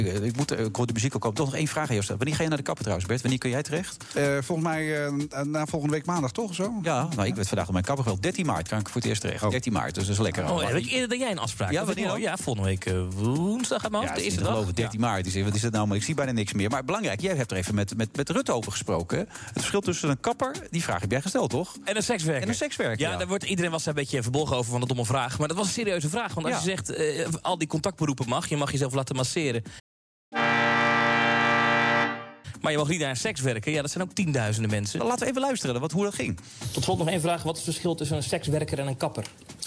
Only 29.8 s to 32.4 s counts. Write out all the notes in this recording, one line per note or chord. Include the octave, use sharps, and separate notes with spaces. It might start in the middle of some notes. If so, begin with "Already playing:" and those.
A#2 D3 G4